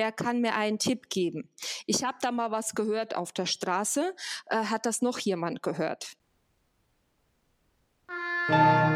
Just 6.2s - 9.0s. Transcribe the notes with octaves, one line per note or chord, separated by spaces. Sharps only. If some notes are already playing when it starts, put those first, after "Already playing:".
F4
B1 D#3 D#5 A5